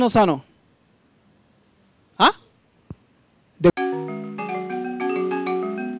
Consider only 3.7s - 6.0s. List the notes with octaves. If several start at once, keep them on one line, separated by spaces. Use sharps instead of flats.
C#4 F#4 F#5
D#3
G#3
G#3
F#3 G#4 G#5
F#4 F#5
F#3
B3 F#4 F#5
B3
C#4 F#4 F#5
G#4
F#3 F#4
C#4 G#4 G#5
F#3 F#4 F#5
G#3
B3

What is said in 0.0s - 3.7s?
nos sanó? ¿Ah? ¿De